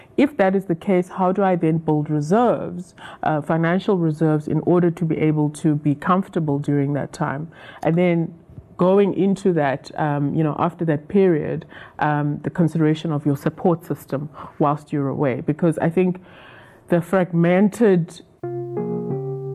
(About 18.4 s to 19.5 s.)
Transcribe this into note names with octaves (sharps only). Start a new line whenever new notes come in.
C3 F4
F3 A#3 G#4
C#3 G4